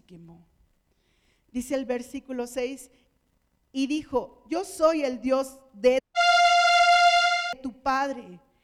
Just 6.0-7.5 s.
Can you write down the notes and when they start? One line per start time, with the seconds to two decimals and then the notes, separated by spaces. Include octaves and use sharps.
6.14 F5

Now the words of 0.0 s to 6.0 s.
quemó. Dice el versículo 6, y dijo, yo soy el Dios de